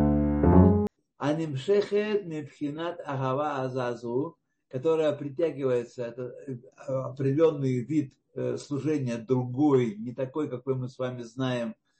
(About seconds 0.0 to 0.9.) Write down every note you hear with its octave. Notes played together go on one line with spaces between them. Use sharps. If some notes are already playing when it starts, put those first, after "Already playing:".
Already playing: D2 D3
F2 F3
F#2 F#3
G#3